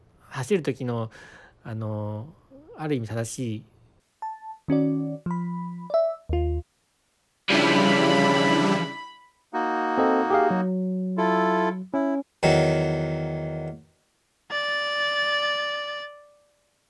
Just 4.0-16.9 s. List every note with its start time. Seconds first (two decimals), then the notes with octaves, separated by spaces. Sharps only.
4.22 A5
4.68 D#3 C#4 F#4 D5
5.26 F3 B5
5.90 D5 E5
6.29 D#2 F4
7.50 C#3 E3 F3 G3 D4 E4 B5
9.53 A#3 D#4 F#4
9.98 C4 A4 D#5
10.30 G4 G#4 F5
10.51 F#3
11.17 E4 F4 A4
11.94 C#4 E4
12.43 E2 D#3 F#3
14.51 D5 A6